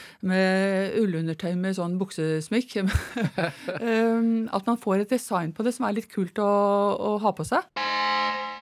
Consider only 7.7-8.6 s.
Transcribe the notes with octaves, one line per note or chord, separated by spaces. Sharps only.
C5 G#5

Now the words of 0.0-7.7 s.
med ullundertøy med sånn buksesmykk. At man får et design på det som er litt kult å, å ha på seg.